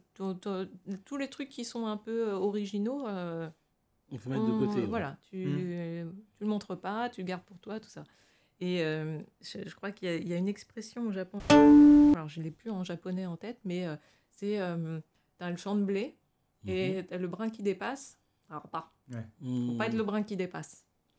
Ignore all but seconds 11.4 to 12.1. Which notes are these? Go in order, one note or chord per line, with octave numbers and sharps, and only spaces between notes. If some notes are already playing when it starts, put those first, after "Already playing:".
D4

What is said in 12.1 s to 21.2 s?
alors je l'ai plus en japonais en tête mais euh, c'est euh, t'as le champ de blé et t'as le brin qui dépasse alors pas Mmh. faut pas être le brin qui dépasse.